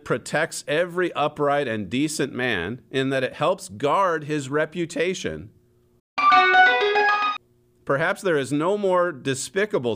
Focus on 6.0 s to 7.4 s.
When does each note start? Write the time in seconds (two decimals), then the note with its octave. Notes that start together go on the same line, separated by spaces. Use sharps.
6.18 D6
6.32 F#4
6.54 F#5
6.66 B4
6.81 G#4
6.95 G#5
7.09 D#6
7.22 D#6